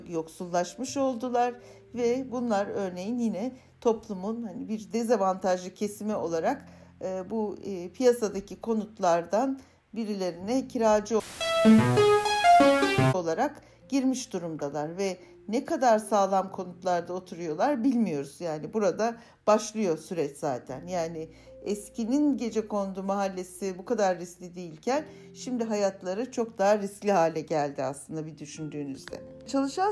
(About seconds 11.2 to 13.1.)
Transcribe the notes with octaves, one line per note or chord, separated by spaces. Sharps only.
E5
A3
B2
G#4
G#5
F5
C#4
G4
C3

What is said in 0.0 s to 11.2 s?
yoksullaşmış oldular ve bunlar örneğin yine toplumun hani bir dezavantajlı kesimi olarak e, bu e, piyasadaki konutlardan birilerine kiracı